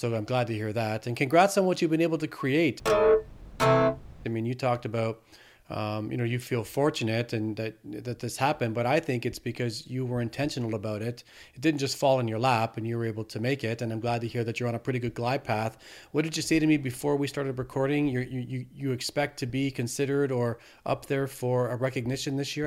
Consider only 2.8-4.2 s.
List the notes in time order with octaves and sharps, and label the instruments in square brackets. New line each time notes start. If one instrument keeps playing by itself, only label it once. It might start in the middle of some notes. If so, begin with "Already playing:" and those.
[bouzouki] A2 F3
G#3
C3 E3 A3 C4